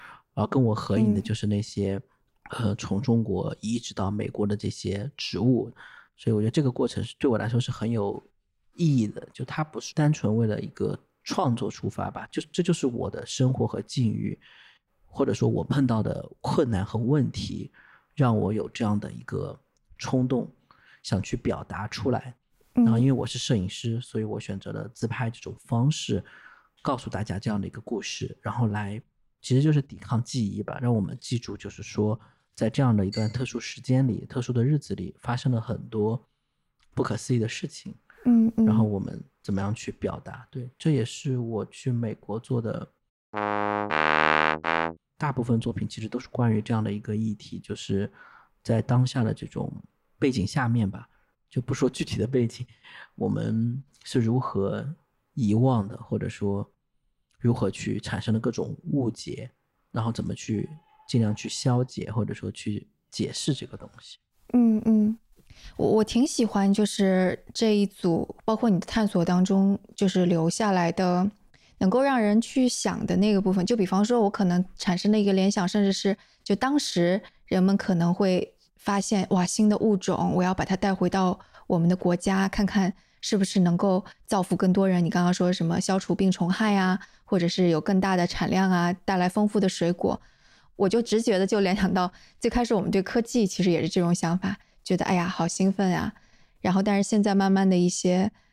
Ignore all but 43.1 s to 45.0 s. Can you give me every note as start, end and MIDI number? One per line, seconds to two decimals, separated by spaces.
43.34 43.85 44
43.91 44.52 39
44.64 44.86 40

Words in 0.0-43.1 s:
然后跟我合影的就是那些，呃，从中国移植到美国的这些植物。所以我觉得这个过程是对我来说是很有意义的，就它不是单纯为了一个创作出发吧，就这就是我的生活和境遇。或者说我碰到的困难和问题，让我有这样的一个冲动，想去表达出来。然后，因为我是摄影师，所以我选择了自拍这种方式，告诉大家这样的一个故事，然后来，其实就是抵抗记忆吧，让我们记住，就是说，在这样的一段特殊时间里、特殊的日子里，发生了很多不可思议的事情。嗯嗯。然后我们怎么样去表达？对，这也是我去美国做的。